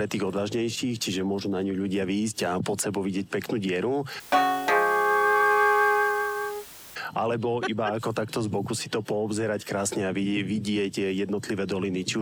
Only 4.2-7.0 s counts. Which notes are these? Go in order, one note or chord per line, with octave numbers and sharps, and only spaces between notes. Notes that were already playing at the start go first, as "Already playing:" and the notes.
C#3 F#4
F3 G#3 G#4 C#6 D6 G6